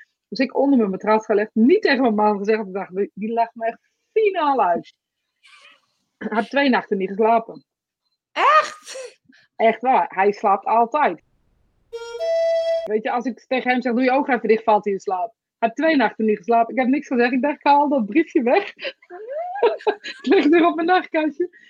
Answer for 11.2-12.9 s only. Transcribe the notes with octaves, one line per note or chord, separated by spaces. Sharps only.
A#4
E5